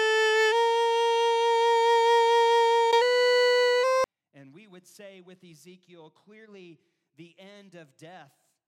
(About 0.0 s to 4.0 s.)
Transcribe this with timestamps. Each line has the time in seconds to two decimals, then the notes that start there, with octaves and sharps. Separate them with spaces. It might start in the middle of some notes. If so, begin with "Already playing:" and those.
Already playing: A4
0.53 A#4
2.93 A#4
3.01 B4
3.84 C5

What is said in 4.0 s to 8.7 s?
and we would say with Ezekiel, clearly the end of death